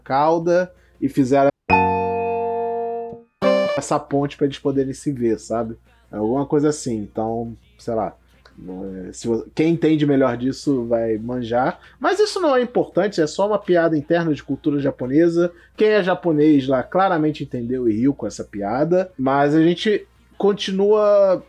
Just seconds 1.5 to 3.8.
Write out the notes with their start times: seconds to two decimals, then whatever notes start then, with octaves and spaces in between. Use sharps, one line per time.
1.70 F#2 A#3 F#5 A5 D#7
3.42 G3 C4 C5 D5